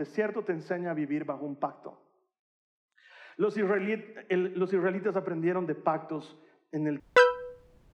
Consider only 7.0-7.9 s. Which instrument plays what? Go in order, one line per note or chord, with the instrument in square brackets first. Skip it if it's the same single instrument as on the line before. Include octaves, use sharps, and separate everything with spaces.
[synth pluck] B4 E6 G6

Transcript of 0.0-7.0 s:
desierto te enseña a vivir bajo un pacto. Los, israelitas, aprendieron de pactos en el